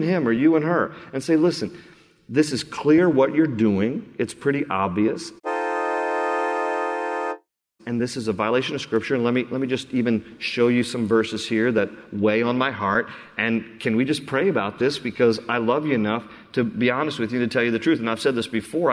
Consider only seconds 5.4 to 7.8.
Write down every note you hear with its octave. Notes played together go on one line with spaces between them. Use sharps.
D#4 F4 A4 C5 D#5 G5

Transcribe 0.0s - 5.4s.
and him or you and her, and say, listen, this is clear what you're doing. It's pretty obvious,